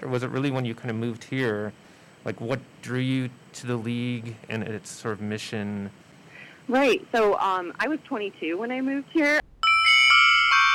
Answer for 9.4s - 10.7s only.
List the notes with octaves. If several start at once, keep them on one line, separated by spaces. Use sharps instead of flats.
E6 D7
C7 C#7 F#7
D6 E6 F6 C#7 F#7
C#6 E6 G6